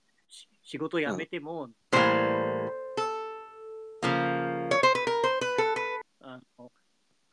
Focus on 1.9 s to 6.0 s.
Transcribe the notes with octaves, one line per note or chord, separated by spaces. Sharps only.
A2 E3 G3 A#3 C5
A4
C#3 F3 A#3
C#5
C5
B4
A#4
C5
B4
A4
B4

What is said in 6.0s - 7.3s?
あの